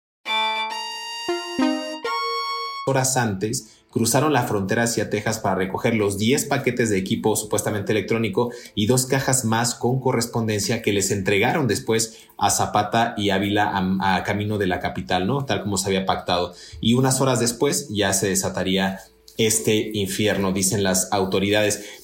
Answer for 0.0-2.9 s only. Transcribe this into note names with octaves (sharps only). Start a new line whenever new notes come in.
A3 D6
A#5
F4
C4 D#4
A#4 C#6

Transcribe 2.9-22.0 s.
horas antes cruzaron la frontera hacia Texas para recoger los 10 paquetes de equipo supuestamente electrónico y dos cajas más con correspondencia que les entregaron después a Zapata y Ávila a, camino de la capital, ¿no? Tal como se había pactado. Y unas horas después ya se desataría este infierno, dicen las autoridades.